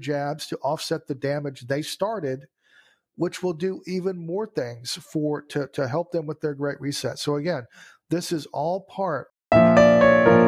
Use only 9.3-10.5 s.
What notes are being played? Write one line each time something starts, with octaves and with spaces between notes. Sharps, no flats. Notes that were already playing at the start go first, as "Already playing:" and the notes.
A#2 F3 E5
D5
C#5
A#2 F3 A#4